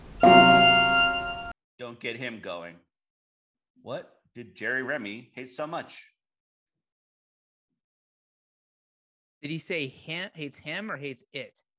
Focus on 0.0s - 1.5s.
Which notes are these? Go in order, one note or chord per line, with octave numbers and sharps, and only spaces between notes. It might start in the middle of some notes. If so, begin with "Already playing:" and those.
C3 F#3 F5 F6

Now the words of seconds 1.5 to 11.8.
don't get him going. What did Jerry Remy hate so much? Did he say him, hates him or hates it?